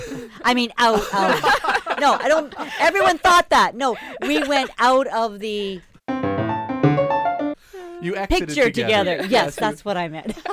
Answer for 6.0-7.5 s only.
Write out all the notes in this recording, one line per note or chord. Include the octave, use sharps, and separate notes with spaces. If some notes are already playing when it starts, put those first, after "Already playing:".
C4
G2
A2
A5
C4
D3
C#5
A5
F5
D4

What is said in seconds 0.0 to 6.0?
I mean, out of. no, I don't. Everyone thought that. No, we went out of the